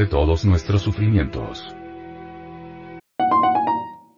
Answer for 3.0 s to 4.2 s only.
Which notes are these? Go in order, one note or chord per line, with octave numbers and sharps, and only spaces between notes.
F#5
C6
F#5
G#5
A#5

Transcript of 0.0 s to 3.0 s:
de todos nuestros sufrimientos.